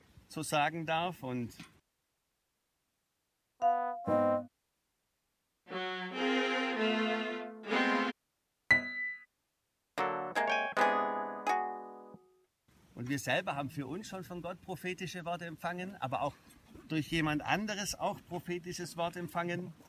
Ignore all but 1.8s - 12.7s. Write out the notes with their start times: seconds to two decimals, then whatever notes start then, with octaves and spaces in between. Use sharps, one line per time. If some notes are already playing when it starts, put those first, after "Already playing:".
3.62 B3 F5
4.07 G#2 B3 C4 D#5
5.69 F#3
6.15 C4 F4 G#4 A#4
6.76 A3 B3 F4
7.68 G#3 A3 B3 C4 F4
8.71 B6
9.98 D3 F#3 A#3 A4
10.35 C3 G#3 A#3
10.48 C#5 G5 G#5
10.77 C3 E3 G#3 B3 D4 G#4
11.47 F#4 G#4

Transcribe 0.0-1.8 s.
so sagen darf. Und,